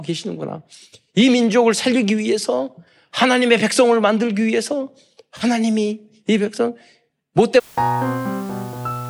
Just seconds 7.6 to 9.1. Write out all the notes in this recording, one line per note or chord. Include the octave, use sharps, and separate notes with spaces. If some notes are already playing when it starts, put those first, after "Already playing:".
B2 G#5 A#5
C4
G3
B2
B2
E6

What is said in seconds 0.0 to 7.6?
계시는구나. 이 민족을 살리기 위해서 하나님의 백성을 만들기 위해서 하나님이 이 백성 못돼